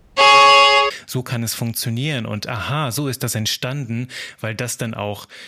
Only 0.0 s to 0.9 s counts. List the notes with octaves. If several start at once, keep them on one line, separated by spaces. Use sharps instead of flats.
G#4 C#5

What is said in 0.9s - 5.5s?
so kann es funktionieren und aha, so ist das entstanden, weil das dann auch